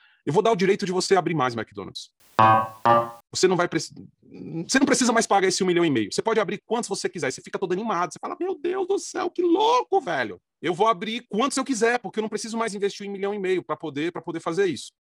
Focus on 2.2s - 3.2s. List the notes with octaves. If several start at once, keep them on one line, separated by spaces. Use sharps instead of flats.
A2
A#2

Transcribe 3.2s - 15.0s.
Você não vai. Você não precisa mais pagar esse um milhão e meio. Você pode abrir quantos você quiser. Você fica todo animado. Você fala, meu Deus do céu, que louco, velho. Eu vou abrir quantos eu quiser, porque eu não preciso mais investir um milhão e meio para poder, poder fazer isso.